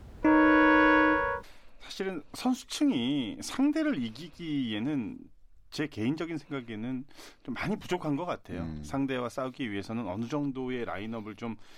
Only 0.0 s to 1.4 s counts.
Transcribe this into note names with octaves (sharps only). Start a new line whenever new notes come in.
D#4 A#4 B4 C#5